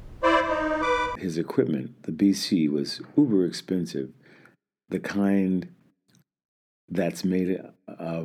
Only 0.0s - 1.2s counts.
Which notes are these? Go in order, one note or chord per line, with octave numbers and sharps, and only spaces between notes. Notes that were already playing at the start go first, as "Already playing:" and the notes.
E4 C5 D5
D#4
B4 D6